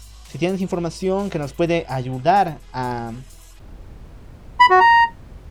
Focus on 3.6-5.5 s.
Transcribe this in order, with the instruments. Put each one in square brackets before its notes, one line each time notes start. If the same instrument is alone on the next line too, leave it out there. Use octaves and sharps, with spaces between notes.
[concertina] B5
F#4
A#5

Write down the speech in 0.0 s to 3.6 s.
si tienes información que nos puede ayudar a